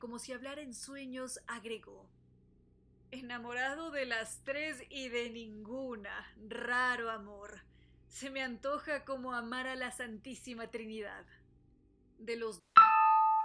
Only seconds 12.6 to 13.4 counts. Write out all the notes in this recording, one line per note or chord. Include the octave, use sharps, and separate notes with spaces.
A5 D#6 E6